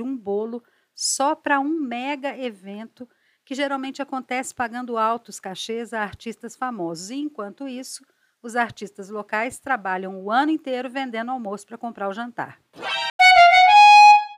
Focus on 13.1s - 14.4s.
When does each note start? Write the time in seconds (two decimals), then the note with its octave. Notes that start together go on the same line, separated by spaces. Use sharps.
13.19 F#5
13.35 F5
13.51 F#5
13.67 G#5